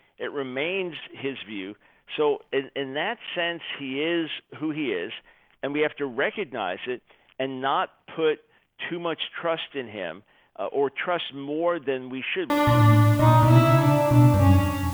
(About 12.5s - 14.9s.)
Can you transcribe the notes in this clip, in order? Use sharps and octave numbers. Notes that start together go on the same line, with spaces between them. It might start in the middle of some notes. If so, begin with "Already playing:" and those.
Already playing: D4
A#2
A2
A#2 D#4
B2
E4
C3
C#3
D4
B2 D4
G2
F#2 C#4
F2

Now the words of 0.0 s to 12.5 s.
It remains his view. So, in, in that sense, he is who he is, and we have to recognize it and not put too much trust in him uh, or trust more than we should.